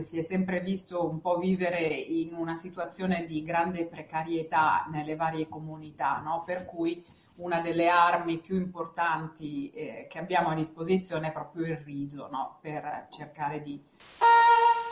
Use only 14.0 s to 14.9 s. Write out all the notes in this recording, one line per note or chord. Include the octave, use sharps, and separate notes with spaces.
A#4